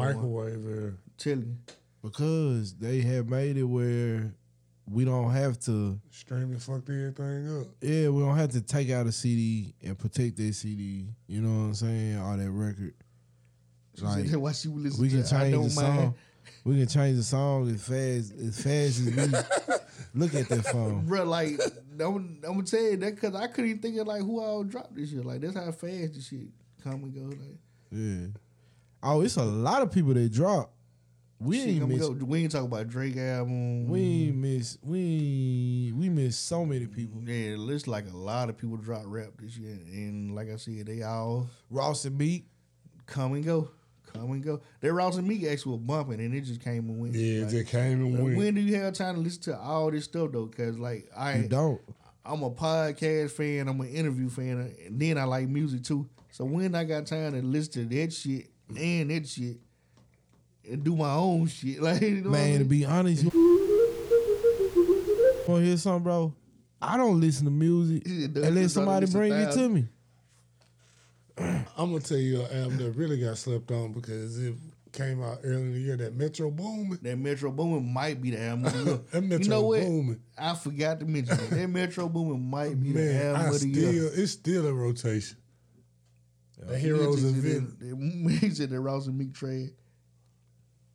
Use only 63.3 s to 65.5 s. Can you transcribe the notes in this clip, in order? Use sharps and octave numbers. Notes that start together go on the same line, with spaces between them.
E4
F4
G4
G#4
A#4
A#4
G#4
A#4
G4
F4
F4
G4
G#4
A#4
C5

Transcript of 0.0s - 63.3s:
Microwave there. Telling. Because they have made it where we don't have to Streaming fucked everything up. yeah, we don't have to take out a CD and protect that CD. You know what I'm saying? All that record. Like, while she was listening we can change Don't the song. We can change the song as fast as fast as we look at that phone. Bro, like, I'm, I'm gonna tell you that because I couldn't even think of like who all dropped this shit. Like, that's how fast this shit come and go. Like, Yeah. Oh, it's a lot of people that drop. We shit ain't miss. go. We ain't talk about Drake album. We ain't miss. We we miss so many people. Yeah, it looks like a lot of people drop rap this year, and like I said, they all Ross and Meek. come and go, come and go. That Ross and Meek actually were bumping, and it just came and went. Yeah, Like, it just came and like, went. when do you have time to listen to all this stuff though? Because like I You don't. I'm a podcast fan, I'm an interview fan, and then I like music too. So when I got time to listen to that shit and that shit and do my own shit, like you know what I Man, to be honest, you